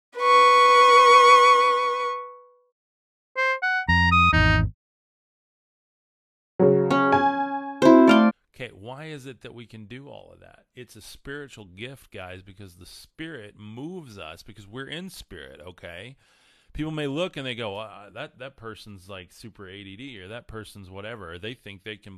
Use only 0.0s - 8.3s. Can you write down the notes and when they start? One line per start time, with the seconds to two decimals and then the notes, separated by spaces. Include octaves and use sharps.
0.19 B4 C#6
3.37 C5
3.63 F#5
3.88 F2 A#5
4.12 D#6
4.33 G#1 E2 D#4
6.59 C#3 F#3
6.91 C#4
7.12 G#5
7.82 C4 E4 F#4 C5
8.08 A3 D5 F5 C6